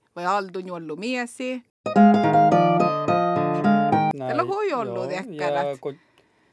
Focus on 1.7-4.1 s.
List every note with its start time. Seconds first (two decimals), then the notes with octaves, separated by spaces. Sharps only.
1.86 D#5
1.96 G#3 F5
2.14 F5
2.23 D#3
2.33 F5
2.51 F3 D5
2.80 D3 D#5
3.08 F3 D#5
3.36 D3
3.64 G#3 F5
3.92 D#3 G5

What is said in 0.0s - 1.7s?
vai aldun jollu miesi.